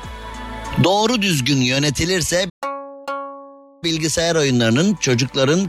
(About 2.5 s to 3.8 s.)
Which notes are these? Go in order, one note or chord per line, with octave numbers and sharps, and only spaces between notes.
C#4
C#4